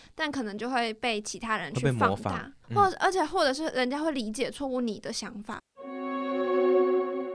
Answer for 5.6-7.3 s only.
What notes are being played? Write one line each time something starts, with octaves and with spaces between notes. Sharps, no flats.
C4 F#4 C#5